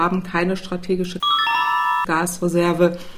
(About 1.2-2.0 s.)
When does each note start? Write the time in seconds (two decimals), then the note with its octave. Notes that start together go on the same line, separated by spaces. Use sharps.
1.23 D6
1.31 E6
1.39 A6
1.47 A#5
1.55 B5